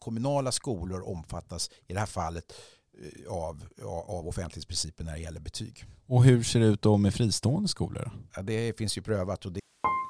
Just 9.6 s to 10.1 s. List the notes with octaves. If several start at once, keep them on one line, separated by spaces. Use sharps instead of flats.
C6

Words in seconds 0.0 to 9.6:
kommunala skolor omfattas i det här fallet av, av offentlighetsprincipen när det gäller betyg. Och hur ser det ut då med fristående skolor? Ja, det finns ju prövat och det